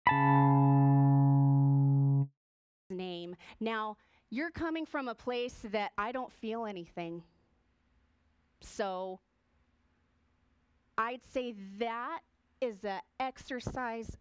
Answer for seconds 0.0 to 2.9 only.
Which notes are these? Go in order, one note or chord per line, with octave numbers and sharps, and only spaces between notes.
C#3 A5 B5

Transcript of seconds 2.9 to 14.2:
name. Now, you're coming from a place that I don't feel anything. So, I'd say that is an exercise